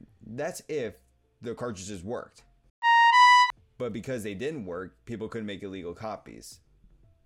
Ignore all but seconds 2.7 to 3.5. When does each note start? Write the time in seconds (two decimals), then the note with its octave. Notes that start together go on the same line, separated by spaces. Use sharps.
2.83 A#5
3.12 B5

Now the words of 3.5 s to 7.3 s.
But because they didn't work, people couldn't make illegal copies.